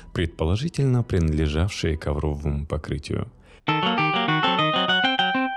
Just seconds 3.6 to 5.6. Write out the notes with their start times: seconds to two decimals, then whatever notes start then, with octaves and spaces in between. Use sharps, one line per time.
3.68 D#3 A4
3.83 F#3 A#3
3.98 D#3 G4
4.14 F#3 A#3
4.28 D#3 F#4
4.43 F#3 C4 A4
4.59 D#3 D#5
4.74 F#3 C4
4.88 F#3 F#5
5.04 C4 G5
5.19 F#3 G5
5.35 C4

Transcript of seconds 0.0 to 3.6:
предположительно принадлежавшие ковровому покрытию.